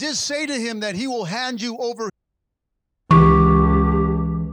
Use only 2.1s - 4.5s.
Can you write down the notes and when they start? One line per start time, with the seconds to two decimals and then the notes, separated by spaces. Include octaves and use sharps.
3.11 C#2 E3 G4 C#6